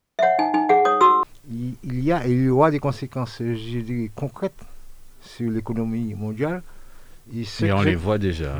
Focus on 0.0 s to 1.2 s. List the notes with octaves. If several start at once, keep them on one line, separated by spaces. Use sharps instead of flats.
E5
C#5 F#5
D#4 G#5
D#4 G#5
G#4 F#5
C#5 D#6
F#4 E6